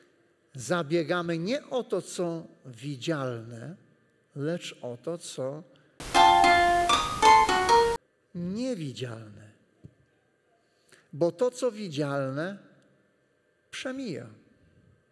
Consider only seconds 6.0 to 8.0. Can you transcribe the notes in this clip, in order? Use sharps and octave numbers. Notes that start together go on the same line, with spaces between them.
F4 G5 A5
F4
D6 D#6
A4 C6
F#4
A#4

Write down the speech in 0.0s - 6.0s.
zabiegamy nie o to, co widzialne, lecz o to, co